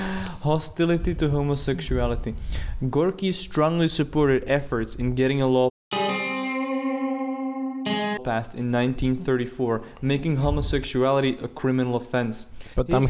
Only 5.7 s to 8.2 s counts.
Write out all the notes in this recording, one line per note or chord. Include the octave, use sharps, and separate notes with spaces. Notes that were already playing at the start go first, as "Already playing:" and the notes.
G3 G#4
C4
G#3